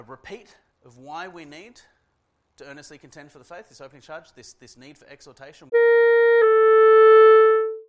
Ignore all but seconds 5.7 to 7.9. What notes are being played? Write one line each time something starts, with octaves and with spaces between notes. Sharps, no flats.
A#4
A4